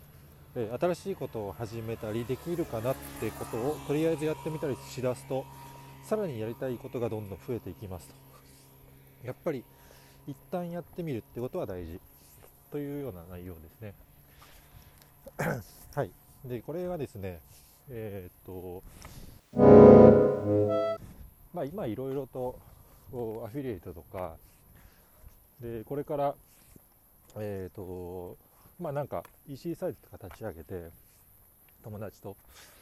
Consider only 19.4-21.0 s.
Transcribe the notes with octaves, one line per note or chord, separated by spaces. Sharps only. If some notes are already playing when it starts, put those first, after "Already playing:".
D2 G#2 C#3 G3 G#3 B3
G#2
E5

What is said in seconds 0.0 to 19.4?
えー、新しいことを始めたりできるかなってことをとりあえずやってみたりしだすとさらにやりたいことがどんどん増えていきますと。やっぱり一旦やってみるってことは大事。というような内容ですね。はい。でこれはですねえー、っと